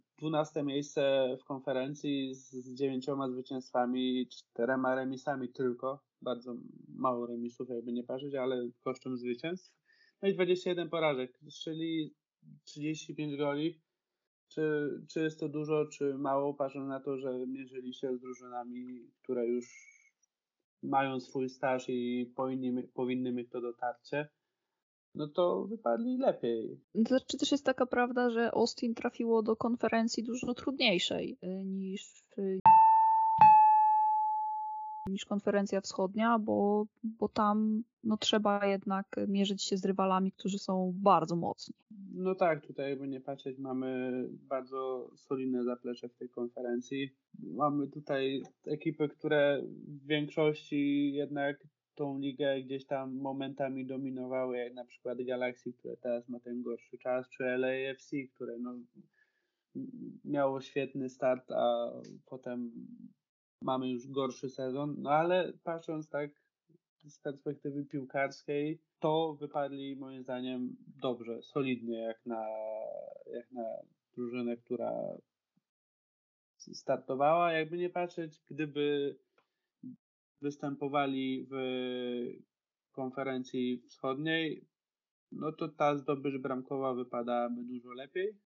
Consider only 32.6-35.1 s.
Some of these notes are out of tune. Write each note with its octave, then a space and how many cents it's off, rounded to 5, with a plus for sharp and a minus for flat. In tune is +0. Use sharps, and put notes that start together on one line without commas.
A5 +10
A5 -40